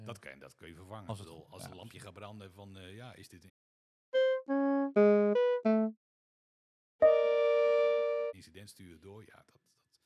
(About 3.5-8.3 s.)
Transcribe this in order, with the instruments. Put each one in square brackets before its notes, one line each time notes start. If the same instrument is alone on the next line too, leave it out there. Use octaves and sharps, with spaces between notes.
[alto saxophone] C5
C#4
G#3
B4
A3
[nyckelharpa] A#4 D5 [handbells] D#5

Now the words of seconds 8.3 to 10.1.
incident, stuur het door. Ja, dat,